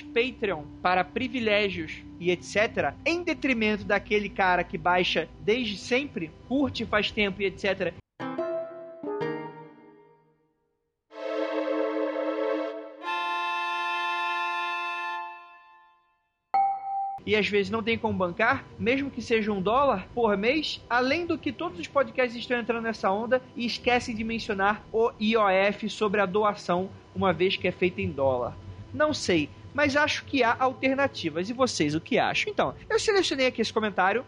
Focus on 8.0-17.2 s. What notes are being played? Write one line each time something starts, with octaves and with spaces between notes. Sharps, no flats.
E3 C4
F4 E5
D4 G#4
D#3 A#3 A#4
D#4 A4 C5 C#5 E5
F4 A5
G5